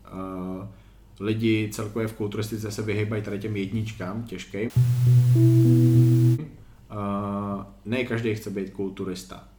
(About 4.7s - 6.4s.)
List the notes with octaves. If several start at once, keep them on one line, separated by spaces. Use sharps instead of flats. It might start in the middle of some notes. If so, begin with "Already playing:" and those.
B2
B2
E4
B3
B2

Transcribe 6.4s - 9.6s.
Uh, ne každý chce být kulturista.